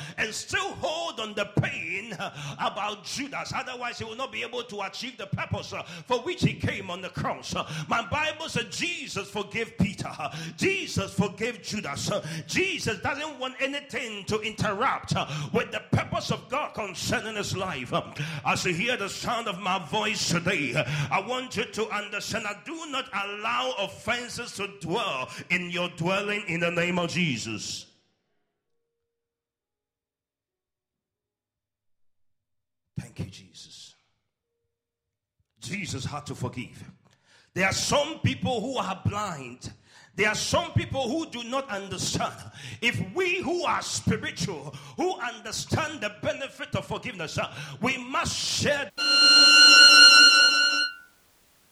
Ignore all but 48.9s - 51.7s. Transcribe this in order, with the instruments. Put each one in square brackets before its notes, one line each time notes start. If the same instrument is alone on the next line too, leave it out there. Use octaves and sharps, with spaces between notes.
[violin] F6 F#6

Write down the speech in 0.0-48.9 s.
and still hold on the pain about about Judas. Otherwise, he will not be able to achieve the purpose uh, for which he came on the cross. Uh, my Bible said Jesus forgave Peter. Uh, Jesus forgave Judas. Jesus doesn't want anything to interrupt with the purpose of God concerning his life. As you hear the sound of my voice today, I want you to understand that do not allow offenses to dwell in your dwelling in the name of Jesus. Thank you, Jesus. Jesus had to forgive. There are some people who are blind there are some people who do not understand. If we who are spiritual, who understand the benefit of forgiveness, uh, we must share